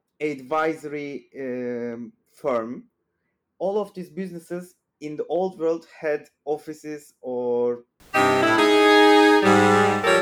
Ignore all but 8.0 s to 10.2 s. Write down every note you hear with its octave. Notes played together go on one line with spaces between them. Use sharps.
G2 C3 D#4 G4
A2 E4
D#4 G#4
G#2 G3
F3 G3 G4 A4 A#4 C#5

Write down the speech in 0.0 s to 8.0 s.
advisory um, firm all of these businesses in the old world had offices or